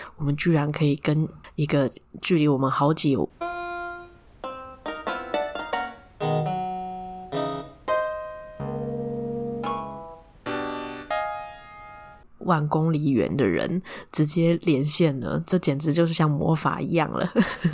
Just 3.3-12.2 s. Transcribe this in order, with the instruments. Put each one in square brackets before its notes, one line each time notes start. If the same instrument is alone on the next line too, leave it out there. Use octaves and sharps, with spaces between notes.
[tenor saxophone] F4
[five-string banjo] C4
D#4 A#4
B3 C4 E4 F4
D5 E5 F#5 A5
D#4 F5
A#3 C#4 F#5 A#5
[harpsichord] B2 D#3 G#3
F#3
C#3 E3 D#4
[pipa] C5 [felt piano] D#5
[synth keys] C#2 [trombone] A#3
[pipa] E3 C#6
[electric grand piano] B2 D4 G4
D#5 F5 G#5